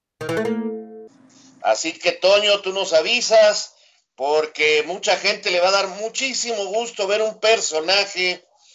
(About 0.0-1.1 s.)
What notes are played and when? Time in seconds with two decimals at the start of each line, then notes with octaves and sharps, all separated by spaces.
0.21 D#3
0.29 E3
0.37 A3
0.45 A#3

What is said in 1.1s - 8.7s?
Así que, Toño, tú nos avisas porque mucha gente le va a dar muchísimo gusto ver un personaje.